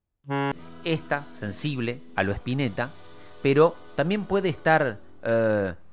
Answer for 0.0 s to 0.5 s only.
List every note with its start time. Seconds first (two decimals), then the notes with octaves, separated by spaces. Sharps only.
0.26 C#3